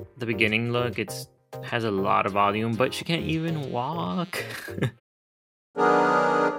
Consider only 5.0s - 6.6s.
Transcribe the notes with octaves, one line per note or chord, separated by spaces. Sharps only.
D#3 F#3 B3 D4 G#4 A#4